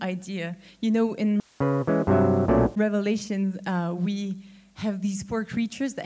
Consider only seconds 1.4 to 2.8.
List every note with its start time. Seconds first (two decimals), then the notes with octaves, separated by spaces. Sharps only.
1.60 C#3 B4
1.87 E3 G#3 C#4
2.07 G2 C3 F#3 E5
2.48 B1 A#2 F#3 A3 C#4 D5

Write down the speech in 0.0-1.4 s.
idea. You know, in